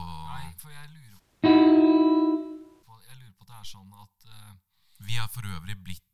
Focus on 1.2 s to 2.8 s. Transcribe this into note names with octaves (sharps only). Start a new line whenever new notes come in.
D#4 E4 F#4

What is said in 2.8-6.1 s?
på, jeg lurer på at det er sånn at eh, Vi er for øvrig blitt